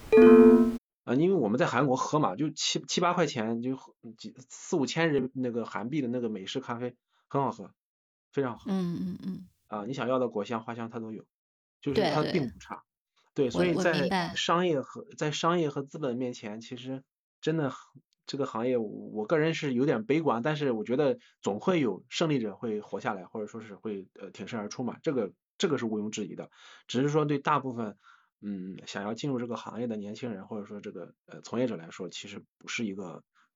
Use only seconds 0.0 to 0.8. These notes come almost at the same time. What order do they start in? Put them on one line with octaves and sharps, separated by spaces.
A4 B3 F4 A#3